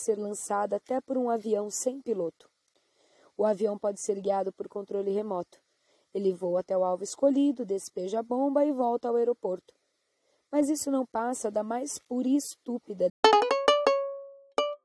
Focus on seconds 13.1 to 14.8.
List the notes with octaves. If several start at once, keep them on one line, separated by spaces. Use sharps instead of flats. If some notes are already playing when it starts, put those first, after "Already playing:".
A4
G#4
B4
C#5
D5
C#5
D5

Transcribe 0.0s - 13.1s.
ser lançada até por um avião sem piloto. O avião pode ser guiado por controle remoto. Ele voa até o alvo escolhido, despeja a bomba e volta ao aeroporto. Mas isso não passa da mais pura e estúpida